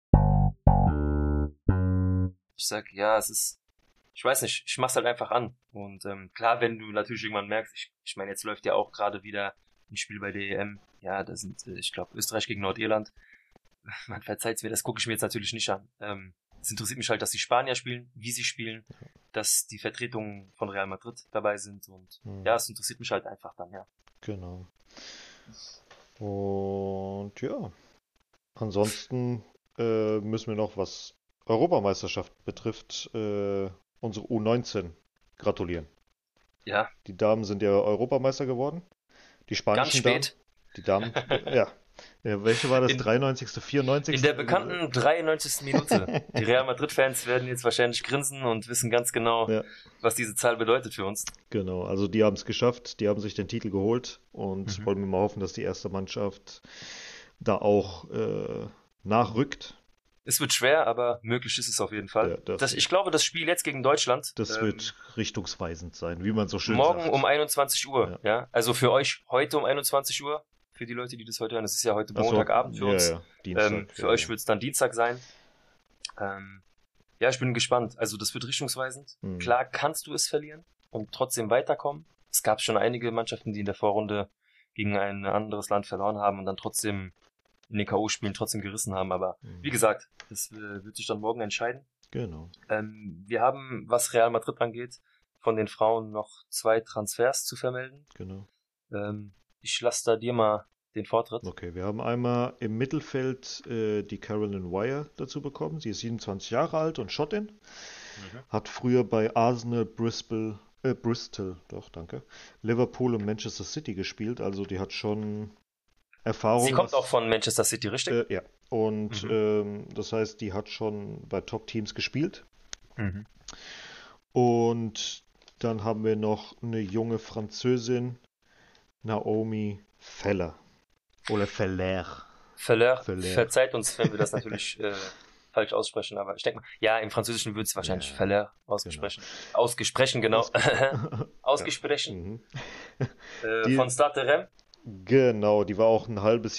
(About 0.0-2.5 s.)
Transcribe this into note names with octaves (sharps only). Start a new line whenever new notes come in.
G1
F#1
D2
F#2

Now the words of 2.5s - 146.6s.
Ich sag, ja, es ist, ich weiß nicht, ich mach's halt einfach an. Und ähm, klar, wenn du natürlich irgendwann merkst, ich, ich meine, jetzt läuft ja auch gerade wieder ein Spiel bei der EM. Ja, da sind, äh, ich glaube, Österreich gegen Nordirland. Man verzeiht's mir, das gucke ich mir jetzt natürlich nicht an. Ähm, es interessiert mich halt, dass die Spanier spielen, wie sie spielen, dass die Vertretungen von Real Madrid dabei sind und Mhm. ja, es interessiert mich halt einfach dann, ja. Genau. Und ja, ansonsten äh, müssen wir noch, was Europameisterschaft betrifft, äh, unsere U19 gratulieren. Ja, Die Damen sind ja Europameister geworden. Die spanischen ganz spät. Damen. Die Damen, ja. ja. Welche war das? In- 93., 94.? In der bekannten 93. Minute. Die Real Madrid-Fans werden jetzt wahrscheinlich grinsen und wissen ganz genau, Ja. was diese Zahl bedeutet für uns. Genau, also die haben es geschafft, die haben sich den Titel geholt und Mhm. wollen wir mal hoffen, dass die erste Mannschaft da auch äh, nachrückt. Es wird schwer, aber möglich ist es auf jeden Fall. Ja, das- das, ich glaube, das Spiel jetzt gegen Deutschland Das ähm, wird richtungsweisend sein, wie man so schön morgen sagt. um 21 Uhr. Ja. also für euch heute um 21 Uhr. Für die Leute, die das heute hören, es ist ja heute so, Montagabend für ja, uns. Ja, Dienstag, ähm, für ja, euch ja. wird es dann Dienstag sein. Ähm, ja, ich bin gespannt. Also das wird richtungsweisend. Mhm. Klar kannst du es verlieren und trotzdem weiterkommen. Es gab schon einige Mannschaften, die in der Vorrunde gegen ein anderes Land verloren haben und dann trotzdem in den K.O.-Spielen trotzdem gerissen haben. Aber Mhm. wie gesagt, das äh, wird sich dann morgen entscheiden. Genau. Ähm, wir haben, was Real Madrid angeht, von den Frauen noch zwei Transfers zu vermelden. Genau. Ähm, ich lasse da dir mal den Vortritt. Okay, wir haben einmal im Mittelfeld äh, die Carolyn Wire dazu bekommen. Sie ist 27 Jahre alt und Schottin. Hat früher bei Arsenal, Bristol, äh, Bristol, doch, danke, Liverpool und Manchester City gespielt. Also die hat schon Erfahrung. Sie kommt was- auch von Manchester City, richtig? Äh, ja. Und Mhm. ähm, das heißt, die hat schon bei Top-Teams gespielt. Mhm. Und dann haben wir noch eine junge Französin, Naomi Feller. Oder Feller. Feller, Feller. verzeiht uns, wenn wir das natürlich äh, falsch aussprechen, aber ich denke mal, ja, im Französischen würde es wahrscheinlich Ja. Feller ausgesprochen. Ausgesprochen, genau. Ausgesprochen. Mhm. Äh, Die- von Stade Rem. Genau, die war auch ein halbes